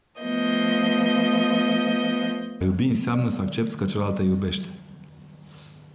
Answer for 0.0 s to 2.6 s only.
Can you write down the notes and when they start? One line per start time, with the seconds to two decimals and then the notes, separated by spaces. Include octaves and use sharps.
0.21 F3 A3 B3 D#5 G6